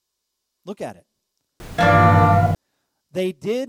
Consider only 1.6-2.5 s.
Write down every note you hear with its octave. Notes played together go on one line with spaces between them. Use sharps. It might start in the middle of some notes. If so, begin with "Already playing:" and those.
G2 A#2 D#3 E3 A#3 D4 D5 F5